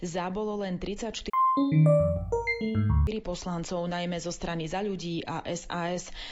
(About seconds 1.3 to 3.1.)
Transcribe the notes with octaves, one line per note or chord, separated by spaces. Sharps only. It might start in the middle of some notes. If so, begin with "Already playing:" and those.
C6
C#4
D#3
D5
F2
G#1
A#4
C7
A3
G#2
D2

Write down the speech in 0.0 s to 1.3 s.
Zabolo len 34